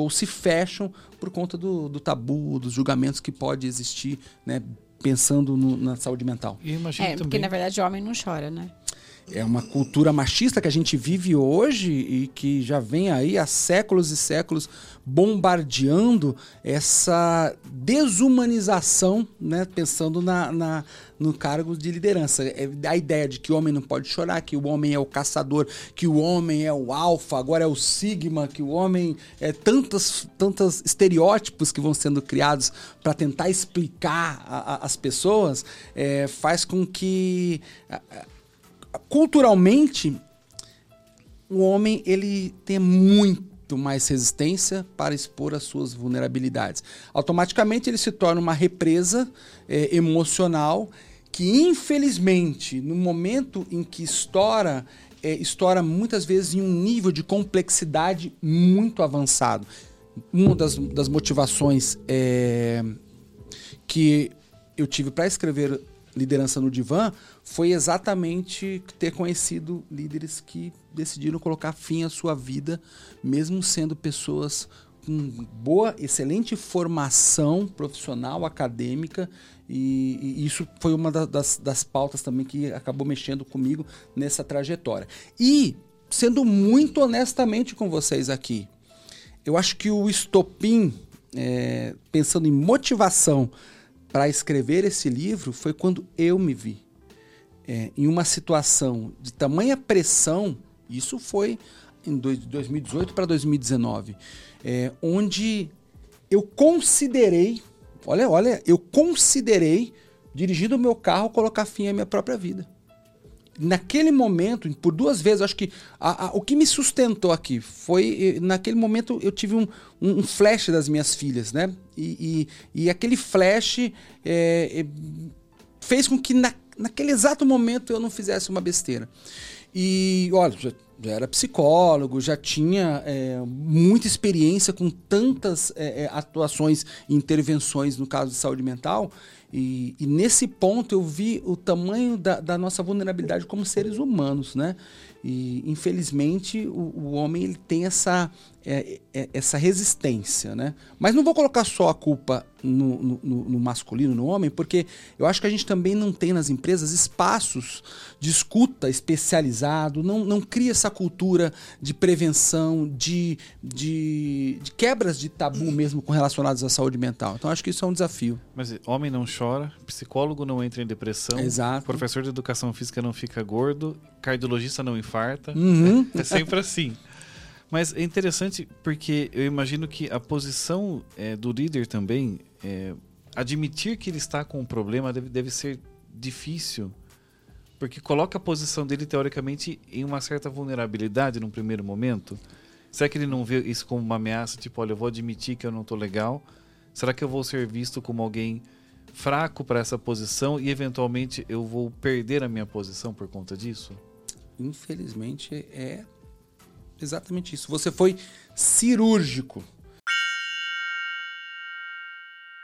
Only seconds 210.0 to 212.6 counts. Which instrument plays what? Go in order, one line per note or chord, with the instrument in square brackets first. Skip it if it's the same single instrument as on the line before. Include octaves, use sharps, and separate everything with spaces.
[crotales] F6 G6 A#6 C#7 F7 F#7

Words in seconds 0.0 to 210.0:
ou se fecham por conta do, do tabu, dos julgamentos que pode existir, né, pensando no, na saúde mental. é, também... porque na verdade o homem não chora, né? É uma cultura machista que a gente vive hoje e que já vem aí há séculos e séculos bombardeando essa desumanização, né? pensando na, na, no cargo de liderança. É a ideia de que o homem não pode chorar, que o homem é o caçador, que o homem é o alfa, agora é o sigma, que o homem é tantos tantos estereótipos que vão sendo criados para tentar explicar a, a, as pessoas, é, faz com que culturalmente, o homem ele tem muito mais resistência para expor as suas vulnerabilidades. Automaticamente ele se torna uma represa é, emocional que, infelizmente, no momento em que estoura, é, estoura muitas vezes em um nível de complexidade muito avançado. Uma das, das motivações é, que eu tive para escrever liderança no divã foi exatamente ter conhecido líderes que decidiram colocar fim à sua vida, mesmo sendo pessoas com boa, excelente formação profissional, acadêmica, e, e isso foi uma da, das, das pautas também que acabou mexendo comigo nessa trajetória. E, sendo muito honestamente com vocês aqui, eu acho que o estopim, é, pensando em motivação, para escrever esse livro foi quando eu me vi é, em uma situação de tamanha pressão. Isso foi em 2018 para 2019, é, onde eu considerei, olha, olha, eu considerei dirigindo o meu carro colocar fim à minha própria vida naquele momento, por duas vezes, acho que a, a, o que me sustentou aqui foi, naquele momento, eu tive um, um, flash das minhas filhas, né? E, e, e aquele flash é, é, fez com que na, naquele exato momento eu não fizesse uma besteira. E, olha, já, já era psicólogo, já tinha é, muita experiência com tantas é, é atuações e intervenções no caso de saúde mental. E, e nesse ponto eu vi o tamanho da, da, nossa vulnerabilidade como seres humanos, né? E infelizmente o, o homem ele tem essa, é, é, essa resistência, né? Mas não vou colocar só a culpa no, no, no, masculino, no homem, porque eu acho que a gente também não tem nas empresas espaços de escuta especializado, não, não cria essa cultura de prevenção, de, de, de quebras de tabu mesmo com relacionados à saúde mental. Então acho que isso é um desafio. Mas homem não chora, psicólogo não entra em depressão, Exato. professor de educação física não fica gordo, cardiologista não infarta. Uhum. É sempre assim. Mas é interessante porque eu imagino que a posição é, do líder também, é, admitir que ele está com um problema deve, deve ser difícil. Porque coloca a posição dele, teoricamente, em uma certa vulnerabilidade num primeiro momento. Será que ele não vê isso como uma ameaça? Tipo, olha, eu vou admitir que eu não estou legal. Será que eu vou ser visto como alguém fraco para essa posição e eventualmente eu vou perder a minha posição por conta disso? Infelizmente é exatamente isso. Você foi cirúrgico.